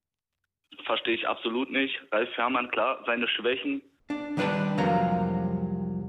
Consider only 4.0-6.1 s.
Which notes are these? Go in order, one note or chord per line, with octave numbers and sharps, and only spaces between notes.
D4
D#3 G3 D4 B4 D5 A5
C2 F2 C3 F#3 A#3 A#5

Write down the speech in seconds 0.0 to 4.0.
Verstehe ich absolut nicht. Ralf Fährmann, klar, seine Schwächen,